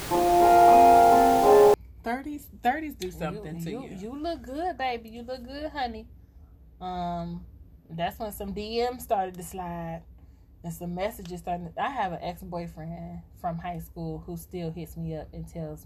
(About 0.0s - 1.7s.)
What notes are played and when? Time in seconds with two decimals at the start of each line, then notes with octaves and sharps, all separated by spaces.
0.11 F3 D#6
0.40 A#4 C5 F5 G#5
0.68 C4 D#6
1.10 C4 A4
1.42 G#3 C#4 G5 A5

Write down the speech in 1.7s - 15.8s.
30s 30s do something you, to you, you. You look good, baby. You look good, honey. Um, that's when some DMs started to slide and some messages started. I have an ex boyfriend from high school who still hits me up and tells